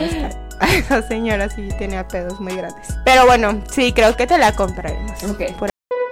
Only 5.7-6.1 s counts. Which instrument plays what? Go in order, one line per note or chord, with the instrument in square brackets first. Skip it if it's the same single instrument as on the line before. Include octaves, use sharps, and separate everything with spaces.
[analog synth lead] B4